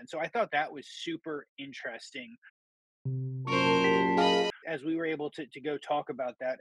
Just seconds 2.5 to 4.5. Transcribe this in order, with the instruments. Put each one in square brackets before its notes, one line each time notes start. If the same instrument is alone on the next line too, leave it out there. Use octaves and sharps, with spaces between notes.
[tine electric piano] C3
[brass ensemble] F#2 A#2 A5 [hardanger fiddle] A#4 C5 [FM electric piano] C#6
[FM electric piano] G4 [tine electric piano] B6
[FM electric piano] F4 G#4 F5 [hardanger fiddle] D#5 B5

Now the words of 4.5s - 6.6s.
as we were able to, to go talk about that.